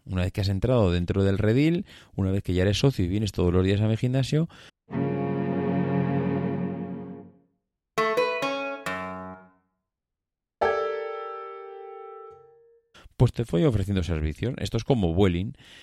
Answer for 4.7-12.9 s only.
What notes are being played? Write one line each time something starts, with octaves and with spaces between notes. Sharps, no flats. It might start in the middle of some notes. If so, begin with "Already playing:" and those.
G2 C#3 F3 F#3 A#3
A3
B4
C#4
F#2
G4 A4 A#4 D5 G#6